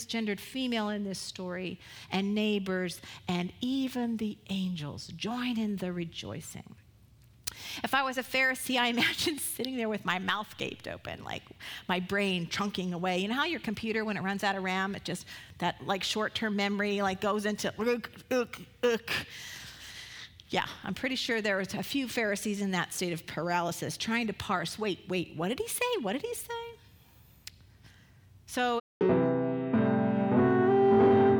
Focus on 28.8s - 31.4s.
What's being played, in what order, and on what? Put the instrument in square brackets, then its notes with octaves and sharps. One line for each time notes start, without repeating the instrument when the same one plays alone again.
[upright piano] F#3
C3 E3
[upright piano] A2 C3 [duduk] G3
[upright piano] B2
[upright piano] A2 C3 [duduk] F#4
[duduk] G4
[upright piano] A2
G2 B2
A2 C3